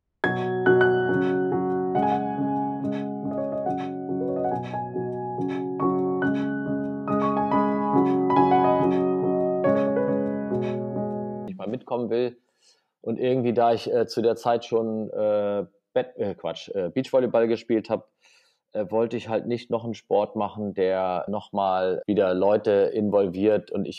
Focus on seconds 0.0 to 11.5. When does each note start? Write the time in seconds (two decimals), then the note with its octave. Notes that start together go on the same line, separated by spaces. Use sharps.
0.24 B2 F#3 G#6
0.66 B2 F#3 F#6
0.81 F#6
1.09 C#3 F#3
1.52 C#3 F#3
1.95 C#3 G#3 F#5
2.03 G#5
2.12 F#5
2.38 C#3 G#3
2.80 C#3 G#3
3.23 C#3 G#3
3.31 D#5
3.38 C#5
3.52 D#5
3.66 C#3 F#3 F#5
4.09 C#3 F#3
4.21 B4
4.29 C#5
4.36 D#5
4.44 F#5
4.51 B2 F#3 G#5
4.73 G#5
4.94 B2 F#3
5.37 C#3 F#3
5.80 C#3 F#3 C#6
6.22 C#3 G#3 F#6
6.66 C#3 G#3
7.08 C#3 G#3 D#6
7.22 C#6
7.37 G#5
7.51 C#3 G#3 B5
7.93 C#3 F#3
8.30 B5
8.36 C#3 F#3 G#5
8.51 F#5
8.64 D#5
8.79 C#3 F#3
9.21 C#3 F#3
9.64 C#3 G#3 C#5
9.75 C#5
9.87 C#5
9.96 B4
10.07 C#3 G#3 C#5
10.50 B2 G#3
10.92 B2 G#3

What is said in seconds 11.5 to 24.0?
nicht mal mitkommen will. Und irgendwie, da ich äh, zu der Zeit schon äh, Bett, äh, Quatsch, Beachvolleyball gespielt habe, wollte ich halt nicht noch einen Sport machen, der nochmal wieder Leute involviert und ich